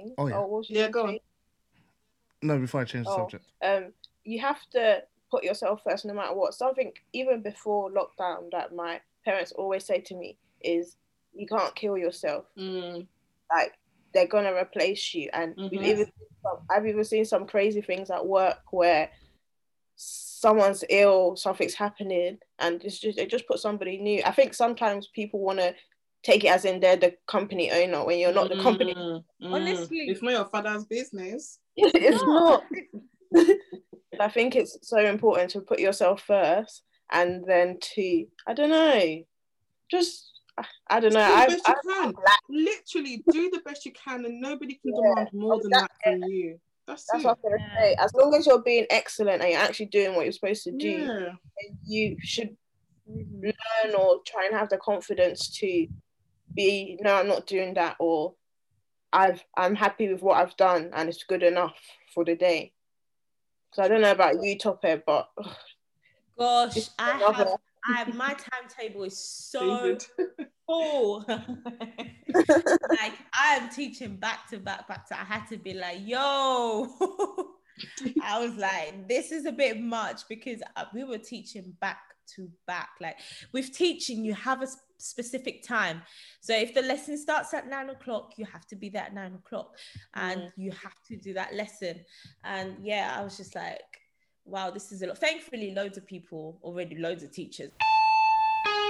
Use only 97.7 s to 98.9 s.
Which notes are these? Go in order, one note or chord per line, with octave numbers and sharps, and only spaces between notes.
A5
G#4